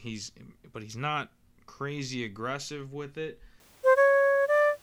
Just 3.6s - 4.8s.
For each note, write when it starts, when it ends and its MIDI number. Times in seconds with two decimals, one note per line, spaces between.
3.84 3.93 72
3.96 4.45 73
4.48 4.69 74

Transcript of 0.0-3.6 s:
He's, but he's not crazy aggressive with it.